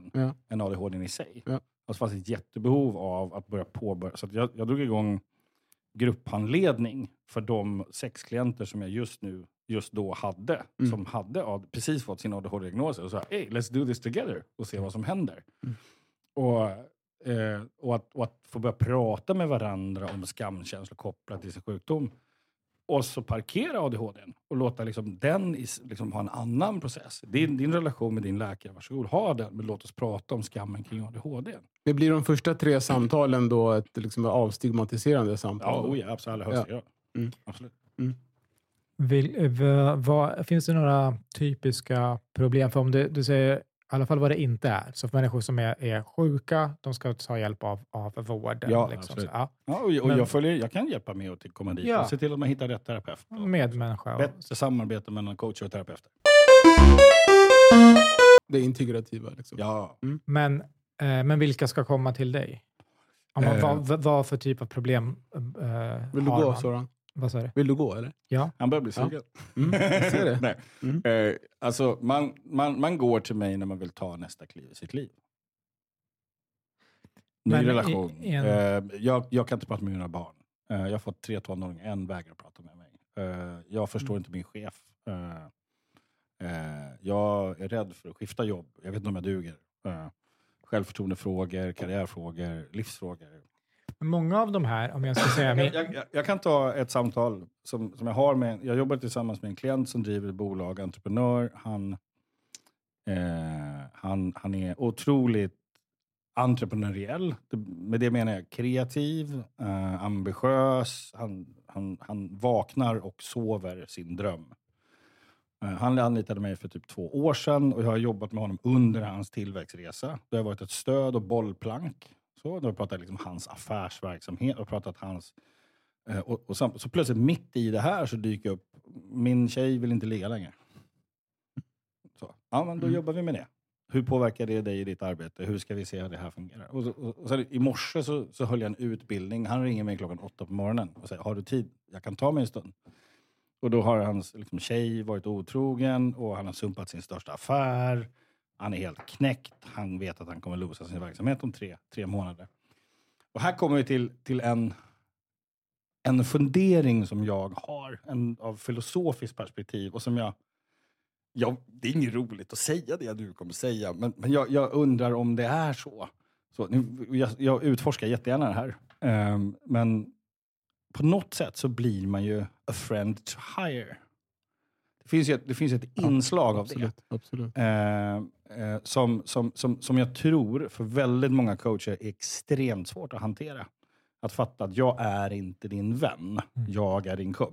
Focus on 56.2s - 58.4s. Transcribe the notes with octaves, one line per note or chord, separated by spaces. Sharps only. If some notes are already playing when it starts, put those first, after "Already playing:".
D5
C5
E4
C#2
C#5
E5
G4
C5
A#3
D#5
B4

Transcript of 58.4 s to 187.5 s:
Det integrativa. Liksom. Ja. Men, eh, men vilka ska komma till dig? Om man, Eh. vad, vad- för typ av problem eh, Vill du har gå? Soran? Vad sa du? Vill du gå, eller? Ja. Han börjar bli sugen. Mm, jag ser det. Nej. Mm. Eh, alltså, man, man, man går till mig när man vill ta nästa kliv i sitt liv. Ny Men relation. en- Eh, jag, jag kan inte prata med mina barn. Eh, jag har fått tre tonåringar, en vägrar prata med mig. Eh, jag förstår Mm. inte min chef. Jag är rädd för att skifta jobb. Jag vet inte om jag duger. Självförtroendefrågor, karriärfrågor, livsfrågor. Många av de här, om jag ska säga... Jag, jag, jag, jag kan ta ett samtal som, som jag har med... Jag jobbar tillsammans med en klient som driver ett bolag, entreprenör. Han, eh, han, han är otroligt entreprenöriell. Med det menar jag kreativ, eh, ambitiös. Han, han, han vaknar och sover sin dröm. Eh, Han anlitade mig för typ två år sedan och jag har jobbat med honom under hans tillväxtresa. Det har varit ett stöd och bollplank. Så, då har jag pratat liksom hans affärsverksamhet och pratat hans... eh, Och, och sam, så plötsligt mitt i det här så dyker upp, min tjej vill inte ligga längre. Så, ja, men då Mm. jobbar vi med det. Hur påverkar det dig i ditt arbete? Hur ska vi se hur det här fungerar? Och, så, och, och sen, I morse så, så höll jag en utbildning. Han ringer mig klockan åtta på morgonen och säger, har du tid? Jag kan ta mig en stund. Och då har hans liksom, tjej varit otrogen och han har sumpat sin största affär. Han är helt knäckt. Han vet att han kommer losa sin verksamhet om tre, tre månader. Och här kommer vi till, till en, en fundering som jag har, en, av filosofiskt perspektiv och som jag, jag... Det är inget roligt att säga det jag nu kommer säga, men, men jag, jag undrar om det är så. så nu, jag, jag utforskar jättegärna det här, Ehm, men på något sätt så blir man ju a friend to hire. Det finns ett, det finns ett inslag av det. Absolut. absolut. Eh, eh, som, som, som, som jag tror för väldigt många coacher är extremt svårt att hantera. Att fatta att jag är inte din vän, jag är din coach.